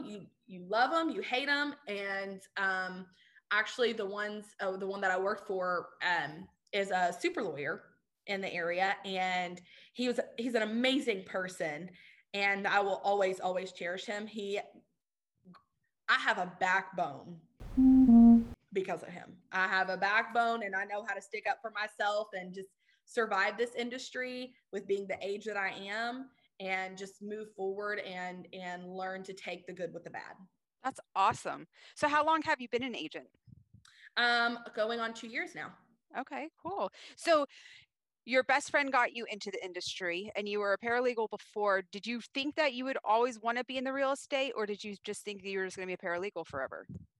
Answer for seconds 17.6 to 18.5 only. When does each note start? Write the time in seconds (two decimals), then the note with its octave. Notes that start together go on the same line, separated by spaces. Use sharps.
17.78 C4
18.07 A#3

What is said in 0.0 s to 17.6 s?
You you love them. You hate them. And um, actually the ones uh, the one that I worked for um, is a super lawyer in the area and he was he's an amazing person and I will always always cherish him. He I have a backbone